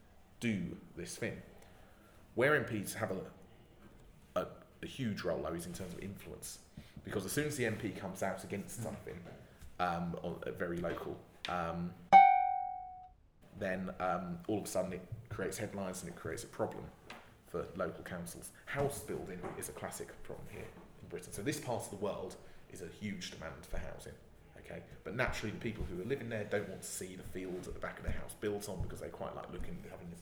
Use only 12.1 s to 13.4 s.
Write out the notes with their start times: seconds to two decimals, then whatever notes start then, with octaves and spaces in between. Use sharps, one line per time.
12.13 F#5 G5